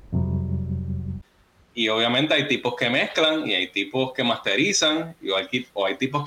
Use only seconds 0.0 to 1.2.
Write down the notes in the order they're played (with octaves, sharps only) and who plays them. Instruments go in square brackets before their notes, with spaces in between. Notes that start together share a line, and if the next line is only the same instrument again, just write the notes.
[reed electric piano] F2 C3 F#3 G3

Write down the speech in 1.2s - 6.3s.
Y obviamente hay tipos que mezclan y hay tipos que masterizan, hay, o hay tipos